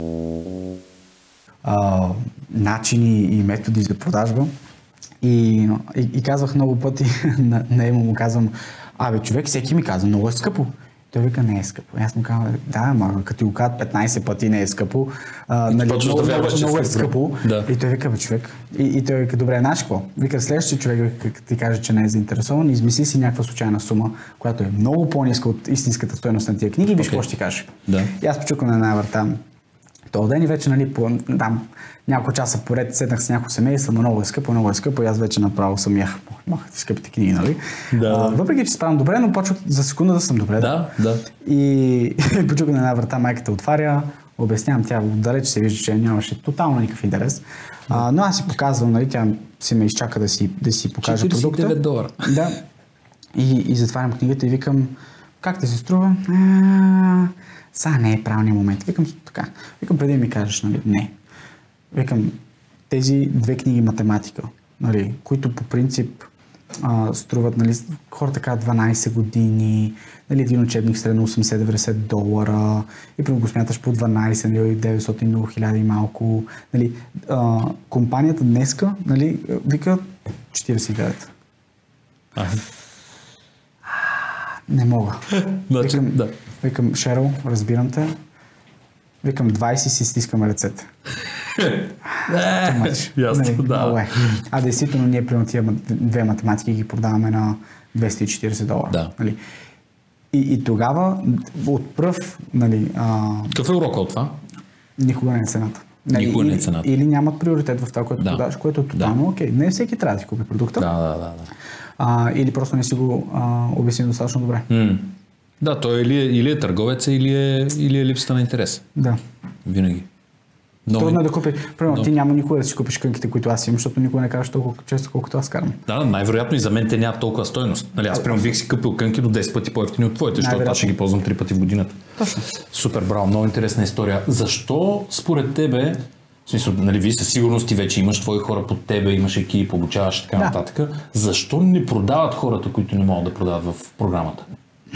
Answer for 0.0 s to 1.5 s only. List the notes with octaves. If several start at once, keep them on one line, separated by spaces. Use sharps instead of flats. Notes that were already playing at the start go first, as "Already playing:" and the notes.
Already playing: E2
F#2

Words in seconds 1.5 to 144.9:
а, начини и методи за продажба. И, и, и казвах много пъти на, на Емо, му казвам, абе, човек, всеки ми казва, много е скъпо. Той вика, не е скъпо. И Аз му казвам, да, ама като ти го казват 15 пъти не е скъпо, а, нали, много, да вярваш, много, е много е скъпо. Да. И той вика, бе, човек. И, и той вика, добре, знаеш какво? Вика, следващия човек, ти каже, че не е заинтересован, измисли си някаква случайна сума, която е много по-ниска от истинската стоеност на тия книги и виж какво ще ти каже. Да. И аз почукам на една врата. То ден и вече, нали, по, там, няколко часа поред седнах с няколко семейства, но много е скъпо, много е скъпо и аз вече направо съм ях, махах скъпите книги, нали? Да. А, въпреки, че справям добре, но почвах за секунда да съм добре. Да, да. И почукам на една врата, майката отваря, обяснявам, тя отдалеч се вижда, че нямаше тотално никакъв интерес. А, но аз си показвам, нали, тя си ме изчака да си, да си покажа 49 продукта. долара. Да. И, и затварям книгата и викам, как ти се струва? Сега не е правилният момент. Викам така. Викам, преди ми кажеш, нали, не. Викам, тези две книги математика, нали, които по принцип а, струват, нали, хората казват 12 години, нали, един учебник средно 80-90 долара и при го смяташ по 12, нали, 900 много 1000 и малко. Нали, а, компанията днеска, нали, вика 49. Не мога. Значи, викам, да. викам, Шерл, разбирам те. Викам 20 и си стискаме ръцете. Much. Ясно, да. много е. А действително ние примерно тия две математики ги продаваме на 240 долара. Да. Нали? И, и тогава от пръв, нали, а, Какъв е урока от това? никога не е цената. Никога не е или, цената. Или нямат приоритет в това, което Да. продаваш, което е тотално окей. Не всеки трябва да ти купи продукта. Да, да, да. да. А, или просто не си го а, обясни достатъчно добре. М. Да, той или е, или е търговец, или е, или е липсата на интерес. Да. Винаги. Много Трудно е да купи. Примерно, Но- ти няма никога да си купиш кънките, които аз имам, защото никога не кажеш толкова често, колкото аз карам. Да, най-вероятно и за мен те нямат толкова стойност. Нали, аз прямо бих си купил кънки до 10 пъти по-ефтини от твоите, защото аз ще ги ползвам 3 пъти в годината. Точно. Супер, браво, много интересна история. Защо според тебе, в смисъл, нали, вие със сигурност ти вече имаш твои хора под тебе, имаш екип, обучаваш и така Да. нататък. Защо не продават хората, които не могат да продават в програмата?